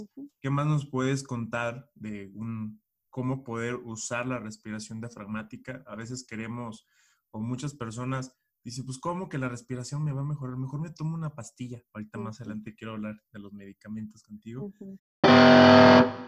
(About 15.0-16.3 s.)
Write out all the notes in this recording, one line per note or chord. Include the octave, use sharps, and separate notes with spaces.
B3 G4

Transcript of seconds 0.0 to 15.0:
¿Qué más nos puedes contar de un, cómo poder usar la respiración diafragmática? A veces queremos, o muchas personas dicen, pues, ¿cómo que la respiración me va a mejorar? Mejor me tomo una pastilla. Ahorita más adelante quiero hablar de los medicamentos contigo.